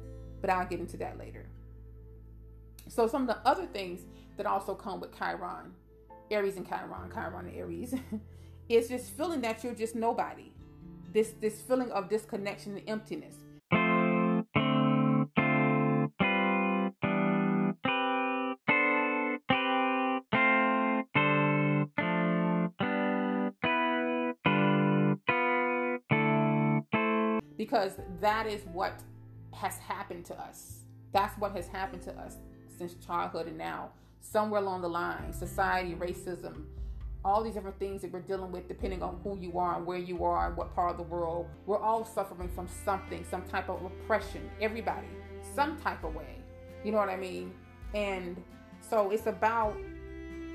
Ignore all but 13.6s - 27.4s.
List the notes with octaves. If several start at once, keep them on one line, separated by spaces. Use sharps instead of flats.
F3 A3 C4 F4 C5
D3 A3 C4
D3 A3 C4 F4
G3 C4 F4 B4
E3 G3 B3 D4
C4 G4 B4
B3 D4 A4 C5
C4 G4 B4
A3 C4 F4 C5
D3 G3 D4 A4 C5
F3 A3 D4
G3 B3 D4
B3 E4 B4
D3 G3 D4 F4 B4
B3 F4 B4
D3 A3 E4 A4
A3 E4 A4 C5